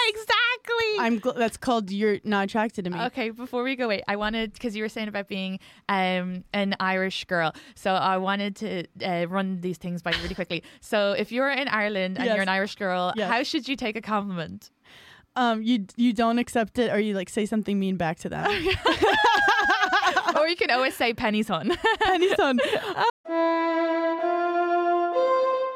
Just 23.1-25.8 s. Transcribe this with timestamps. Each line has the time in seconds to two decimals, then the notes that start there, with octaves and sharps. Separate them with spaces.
23.28 E4
24.21 F4
25.14 C5